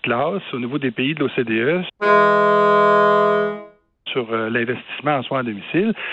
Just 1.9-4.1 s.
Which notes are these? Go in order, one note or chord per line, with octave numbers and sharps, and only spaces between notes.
E3 G#3